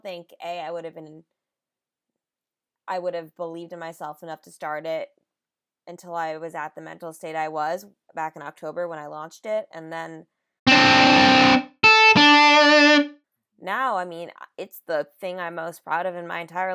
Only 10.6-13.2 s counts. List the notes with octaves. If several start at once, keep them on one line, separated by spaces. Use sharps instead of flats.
C4 D4
A4
D4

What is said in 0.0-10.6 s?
think a I would have been I would have believed in myself enough to start it until I was at the mental state I was back in October when I launched it, and then